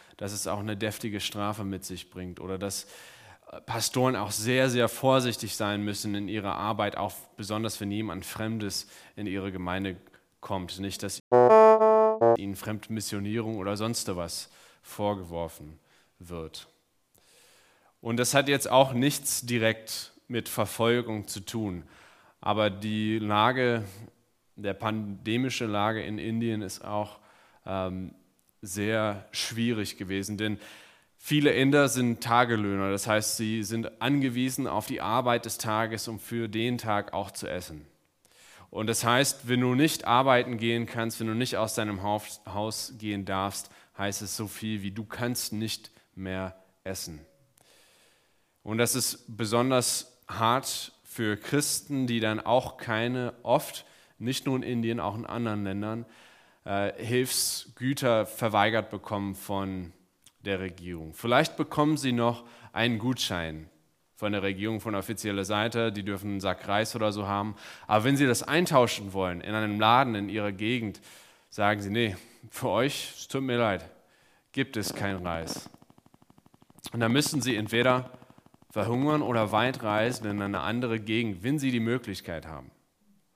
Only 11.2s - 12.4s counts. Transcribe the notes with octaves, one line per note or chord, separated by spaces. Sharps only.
B2
A3
A3
A#2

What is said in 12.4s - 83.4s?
ihnen Fremdmissionierung oder sonst was vorgeworfen wird. Und das hat jetzt auch nichts direkt mit Verfolgung zu tun. Aber die Lage, der pandemische Lage in Indien ist auch ähm, sehr schwierig gewesen, denn viele Inder sind Tagelöhner, das heißt, sie sind angewiesen auf die Arbeit des Tages, um für den Tag auch zu essen. Und das heißt, wenn du nicht arbeiten gehen kannst, wenn du nicht aus deinem Haus gehen darfst, heißt es so viel wie du kannst nicht mehr essen. Und das ist besonders hart für Christen, die dann auch keine, oft, nicht nur in Indien, auch in anderen Ländern, äh, Hilfsgüter verweigert bekommen von der Regierung. Vielleicht bekommen sie noch einen Gutschein von der Regierung von offizieller Seite, die dürfen einen Sack Reis oder so haben. Aber wenn sie das eintauschen wollen in einem Laden in ihrer Gegend, sagen sie, nee, für euch, es tut mir leid, gibt es kein Reis. Und dann müssen sie entweder verhungern oder weit reisen in eine andere Gegend, wenn sie die Möglichkeit haben,